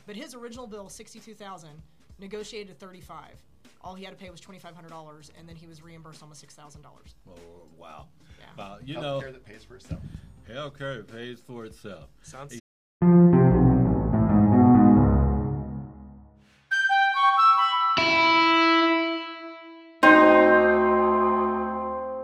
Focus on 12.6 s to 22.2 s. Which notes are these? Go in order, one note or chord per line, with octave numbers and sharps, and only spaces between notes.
F3
C3
B1
A1
A2
G#2
B2
G#2
C#2
G6
G5
C#6
E6
B5
E4
D2 C4 D#4 C5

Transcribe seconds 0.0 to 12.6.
But his original bill, sixty-two thousand, negotiated to thirty-five. All he had to pay was twenty-five hundred dollars, and then he was reimbursed almost six thousand dollars. Oh wow. Yeah. Well, you Health know, care that pays for itself. Healthcare pays for itself. Sounds Yeah.